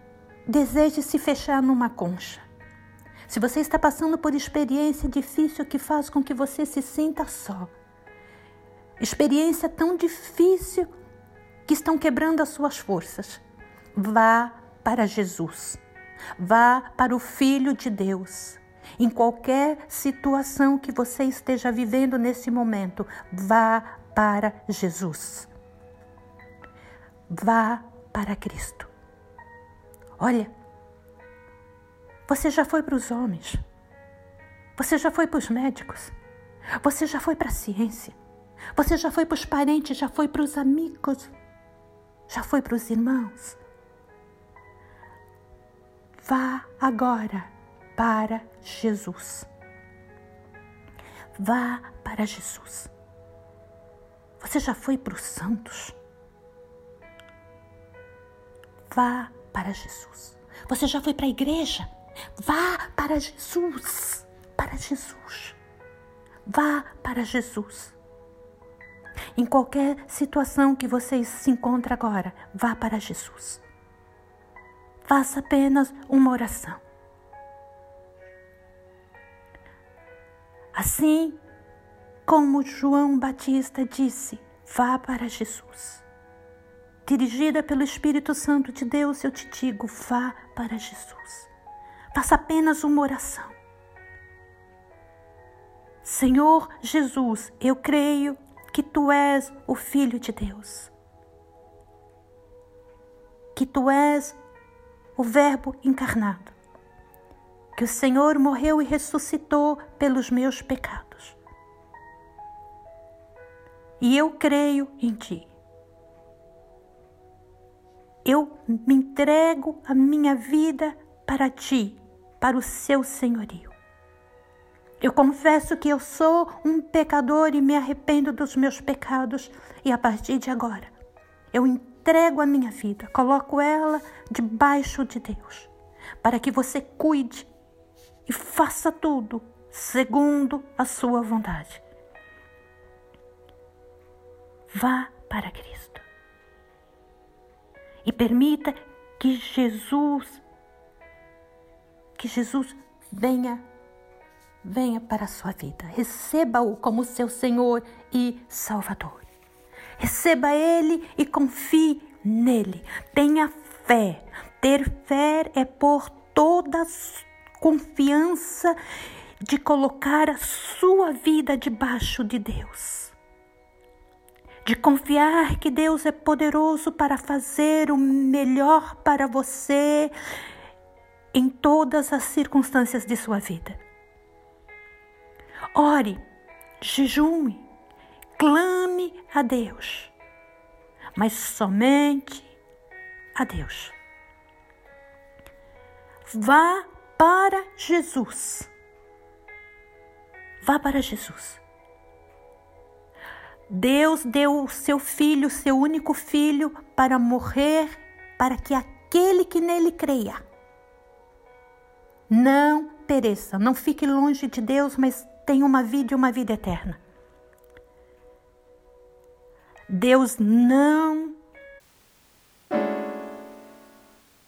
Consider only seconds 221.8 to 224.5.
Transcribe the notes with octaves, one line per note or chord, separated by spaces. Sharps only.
G#3 A3 C#4 D4 E4 F#4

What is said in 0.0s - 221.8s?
deseje se fechar numa concha. Se você está passando por experiência difícil que faz com que você se sinta só. Experiência tão difícil que estão quebrando as suas forças. Vá para Jesus. Vá para o Filho de Deus. Em qualquer situação que você esteja vivendo nesse momento, vá para Jesus. Vá para Cristo. Olha, você já foi para os homens, você já foi para os médicos, você já foi para a ciência, você já foi para os parentes, já foi para os amigos, já foi para os irmãos. Vá agora para Jesus. Vá para Jesus. Você já foi para os santos? Vá para Jesus. Você já foi para a igreja? Vá para Jesus. Para Jesus. Vá para Jesus. Em qualquer situação que você se encontra agora, vá para Jesus faça apenas uma oração. Assim como João Batista disse, vá para Jesus. Dirigida pelo Espírito Santo de Deus, eu te digo, vá para Jesus. Faça apenas uma oração. Senhor Jesus, eu creio que tu és o Filho de Deus. Que tu és o Verbo encarnado, que o Senhor morreu e ressuscitou pelos meus pecados. E eu creio em Ti. Eu me entrego a minha vida para Ti, para o Seu senhorio. Eu confesso que eu sou um pecador e me arrependo dos meus pecados, e a partir de agora eu entrego a minha vida, coloco ela debaixo de Deus, para que você cuide e faça tudo segundo a sua vontade. Vá para Cristo e permita que Jesus que Jesus venha venha para a sua vida. Receba-o como seu Senhor e Salvador. Receba Ele e confie nele. Tenha fé. Ter fé é por toda confiança de colocar a sua vida debaixo de Deus. De confiar que Deus é poderoso para fazer o melhor para você em todas as circunstâncias de sua vida. Ore, jejue, clame a Deus, mas somente a Deus. Vá para Jesus. Vá para Jesus. Deus deu o seu filho, seu único filho, para morrer, para que aquele que nele creia não pereça, não fique longe de Deus, mas tenha uma vida e uma vida eterna. Deus não